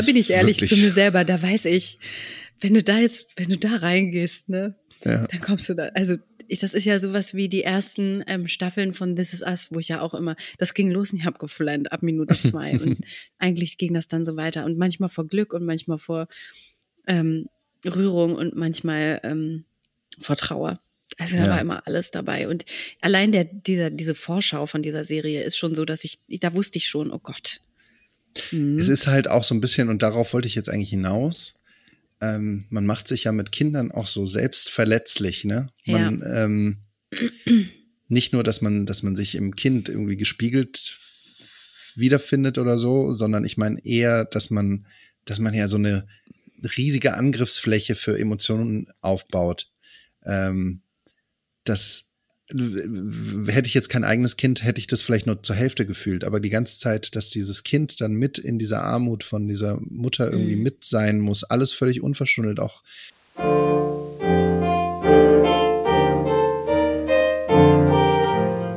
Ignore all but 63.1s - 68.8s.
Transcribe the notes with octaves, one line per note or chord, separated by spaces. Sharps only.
D2 D3 F3 F4
F2 D3 F3 G4
F4
D#2 D3 F3 G4
F4 A4
D#2 D3 F3 G4 A#4
A4 C5
D#2 D#3 A#4 D5
C5 D#5
F2 D3 F3 F4 A4
G4 A#4
A2 F3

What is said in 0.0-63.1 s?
da bin ich ehrlich zu mir selber, da weiß ich, wenn du da jetzt, wenn du da reingehst, ne, ja. dann kommst du da, also ich, das ist ja sowas wie die ersten ähm, Staffeln von This Is Us, wo ich ja auch immer, das ging los und ich habe geflennt ab Minute zwei und eigentlich ging das dann so weiter und manchmal vor Glück und manchmal vor ähm, Rührung und manchmal ähm, vor Trauer. Also da ja. war immer alles dabei. Und allein der, dieser, diese Vorschau von dieser Serie ist schon so, dass ich, da wusste ich schon, oh Gott. Mhm. Es ist halt auch so ein bisschen, und darauf wollte ich jetzt eigentlich hinaus, ähm, man macht sich ja mit Kindern auch so selbstverletzlich, ne? Man, ja. ähm, nicht nur, dass man, dass man sich im Kind irgendwie gespiegelt wiederfindet oder so, sondern ich meine eher, dass man, dass man ja so eine riesige Angriffsfläche für Emotionen aufbaut. Ähm, das hätte ich jetzt kein eigenes Kind, hätte ich das vielleicht nur zur Hälfte gefühlt. Aber die ganze Zeit, dass dieses Kind dann mit in dieser Armut von dieser Mutter irgendwie mhm. mit sein muss, alles völlig unverschuldet. Auch